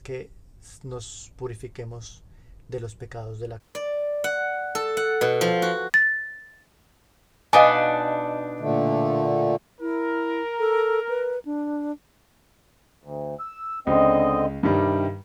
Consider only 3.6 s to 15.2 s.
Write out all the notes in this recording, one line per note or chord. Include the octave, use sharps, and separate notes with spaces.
D5
F#5
A4
F#5
B2
F3
F#4
A6
B2 D4 D#4 B4 F5 G#5
A#2 D3 A3
E4 A#4
A4
B4
D4
D2
E6
C#2 D3 C4 D#5
G2 C3 D#3 G3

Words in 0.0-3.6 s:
que nos purifiquemos de los pecados de la